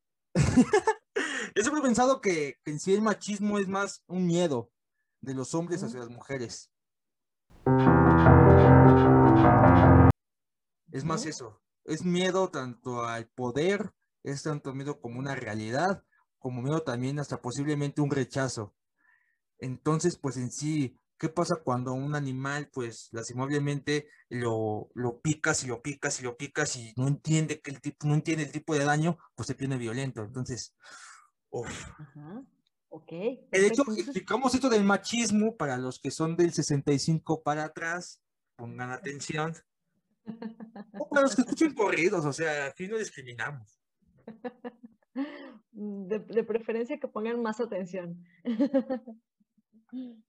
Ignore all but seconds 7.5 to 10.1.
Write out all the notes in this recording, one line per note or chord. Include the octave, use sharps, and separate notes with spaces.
C3
E2
E2
F1
G3
C3
C3
C2
A2
A1
F2
F1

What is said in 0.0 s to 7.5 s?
yo siempre he pensado que, en sí el machismo es más un miedo de los hombres hacia las mujeres.